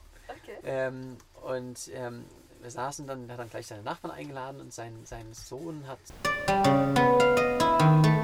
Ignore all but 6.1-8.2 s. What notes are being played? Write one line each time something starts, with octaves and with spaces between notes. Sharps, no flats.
D5
G3
C#3
B3
F5
D#5
E4
D#3
A3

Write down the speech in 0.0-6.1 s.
Okay. Ähm, und ähm, wir saßen dann, er hat dann gleich seine Nachbarn eingeladen und sein, sein Sohn hat